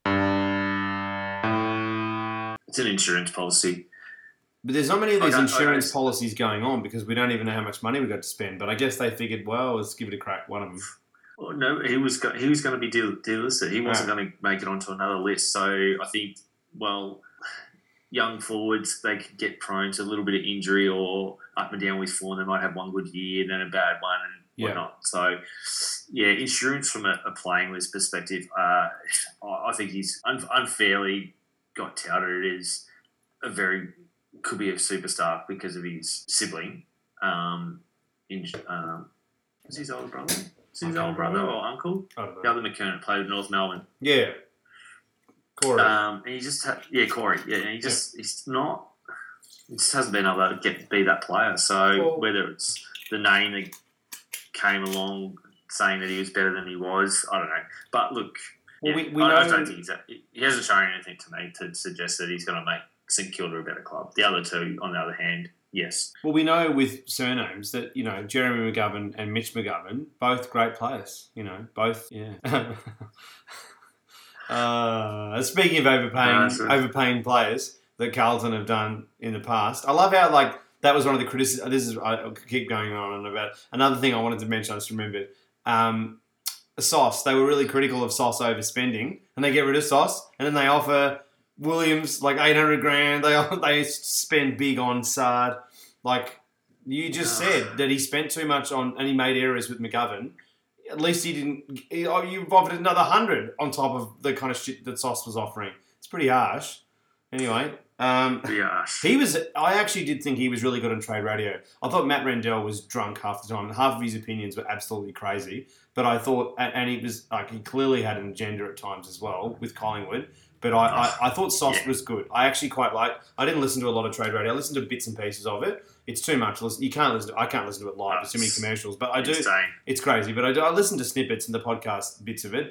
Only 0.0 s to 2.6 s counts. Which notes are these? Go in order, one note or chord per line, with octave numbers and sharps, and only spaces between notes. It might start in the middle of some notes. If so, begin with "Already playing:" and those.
G2
A2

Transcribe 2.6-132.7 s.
It's an insurance policy. but there's not many of these insurance policies going on because we don't even know how much money we got to spend. But I guess they figured, well, let's give it a crack. One of them. Well, no, he was go- he was going to be deal- delisted. He wasn't ah. going to make it onto another list. So I think, well, young forwards they could get prone to a little bit of injury or up and down with form. They might have one good year, and then a bad one, and Yeah. whatnot. So, yeah, insurance from a, a playing list perspective, uh, I think he's un- unfairly got touted as a very could be a superstar because of his sibling. Um, in, um, is his older brother? Is his older brother or uncle? The other McKernan played with North Melbourne. Yeah. Corey. Um, and he just had, yeah, Corey. Yeah, and he just he's not. He just hasn't been able to get be that player. So Well- whether it's the name that came along saying that he was better than he was, I don't know. But look, Well, yeah, we- we I, I know- don't think he's. A, he hasn't shown anything to me to suggest that he's going to make St Kilda a better club. The other two, on the other hand, yes, Well, we know with surnames that you know Jeremy McGovern and Mitch McGovern, both great players. You know, both. Yeah. uh, speaking of overpaying, No, overpaying players that Carlton have done in the past, I love how like that was one of the criticisms. This is I keep going on about another thing I wanted to mention. I just remembered. Um, Sauce. They were really critical of Sauce overspending, and they get rid of Sauce, and then they offer Williams like eight hundred grand. They they spend big on Saad. Like you just Ugh. said that he spent too much on, and he made errors with McGovern. At least he didn't. He, oh, you've offered another hundred on top of the kind of shit that Sauce was offering. It's pretty harsh. Anyway, um, yeah. he was. I actually did think he was really good on trade radio. I thought Matt Rendell was drunk half the time. Half of his opinions were absolutely crazy. But I thought, and he was like, he clearly had an agenda at times as well with Collingwood. But I, I, I thought Sauce Yeah. was good. I actually quite like. I didn't listen to a lot of trade radio. I listened to bits and pieces of it. It's too much. Listen- You can't listen. To, I can't listen to it live. There's too many commercials. But I do. Insane. It's crazy. But I do. I listen to snippets and the podcast bits of it.